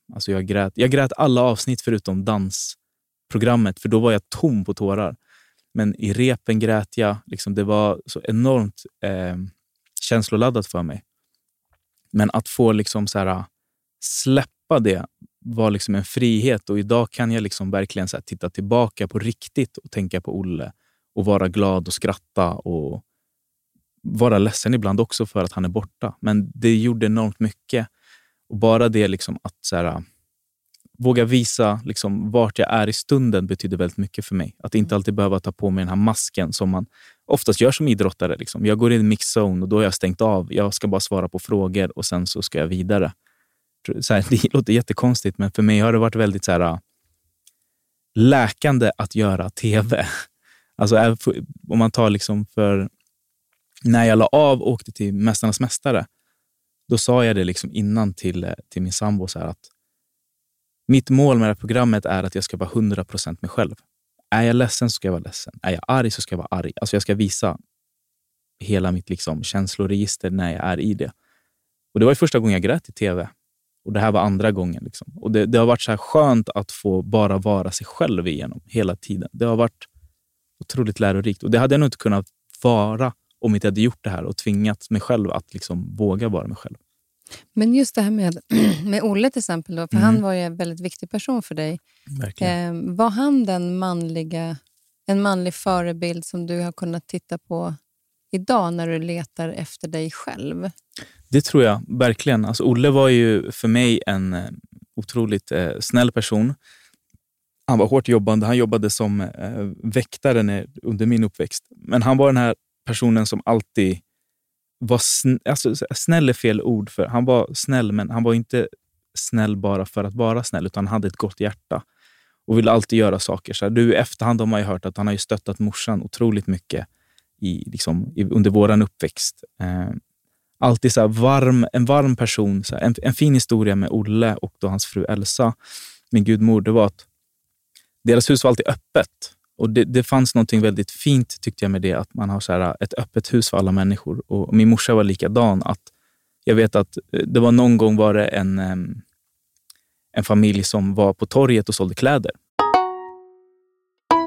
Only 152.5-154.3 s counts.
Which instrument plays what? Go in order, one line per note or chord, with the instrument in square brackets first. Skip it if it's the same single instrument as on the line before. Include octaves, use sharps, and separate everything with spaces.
[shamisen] G#4 [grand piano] A#5
[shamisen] F#4
[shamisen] E4 [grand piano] B5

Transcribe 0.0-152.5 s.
Alltså jag grät. Jag grät alla avsnitt förutom dansprogrammet, för då var jag tom på tårar. Men i repen grät jag. Liksom, det var så enormt eh, känsloladdat för mig. Men att få liksom så här, släppa det var liksom en frihet och idag kan jag liksom verkligen så titta tillbaka på riktigt och tänka på Olle och vara glad och skratta och vara ledsen ibland också för att han är borta. Men det gjorde enormt mycket. Och bara det liksom att så här, våga visa liksom vart jag är i stunden betyder väldigt mycket för mig. Att inte alltid behöva ta på mig den här masken som man oftast gör som idrottare. Liksom. Jag går in i mixzone och då har jag stängt av. Jag ska bara svara på frågor och sen så ska jag vidare. Så här, det låter jättekonstigt, men för mig har det varit väldigt så här, läkande att göra tv. Alltså, om man tar liksom för när jag la av och åkte till Mästarnas mästare, då sa jag det liksom innan till, eh, till min sambo så att mitt mål med det här programmet är att jag ska vara 100 procent mig själv. Är jag ledsen så ska jag vara ledsen. Är jag arg så ska jag vara arg. Alltså jag ska visa hela mitt liksom känsloregister när jag är i det. Och Det var första gången jag grät i tv. Och Det här var andra gången. Liksom. Och det, det, har varit så här skönt att få bara vara sig själv igenom hela tiden. Det har varit otroligt lärorikt. Och Det hade jag nog inte kunnat vara om inte jag hade gjort det här och tvingat mig själv att liksom våga vara mig själv. Men just det här med, med Olle till exempel, då, för mm. han var ju en väldigt viktig person för dig. Eh, var han den manliga, en manlig förebild som du har kunnat titta på idag när du letar efter dig själv? Det tror jag verkligen. Alltså, Olle var ju för mig en eh, otroligt eh, snäll person. Han var hårt jobbande. Han jobbade som eh, väktare när, under min uppväxt. Men han var den här personen som alltid var snäll. Alltså, snäll är fel ord. för Han var snäll, men han var inte snäll bara för att vara snäll, utan han hade ett gott hjärta och ville alltid göra saker. Så här, du, I efterhand har man ju hört att han har ju stöttat morsan otroligt mycket i, liksom, i, under vår uppväxt. Eh, alltid så varm, en varm person. Så här, en, en, fin historia med Olle och då hans fru Elsa, min gudmor, det var att deras hus var alltid öppet. Och det, det fanns något väldigt fint tyckte jag med det, att man har så här, äh, ett öppet hus för alla människor. Och min morsa var likadan. Att jag vet att äh, det var någon gång var det en, ehm, en familj som var på torget och sålde kläder.